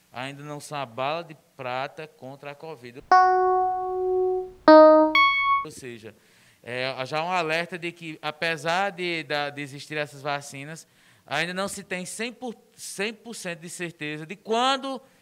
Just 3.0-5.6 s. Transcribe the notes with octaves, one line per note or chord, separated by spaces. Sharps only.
F#4
D#4
C#6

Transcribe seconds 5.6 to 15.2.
Ou seja, é, já um alerta de que, apesar de, de, existir essas vacinas, ainda não se tem 100%, 100 de certeza de quando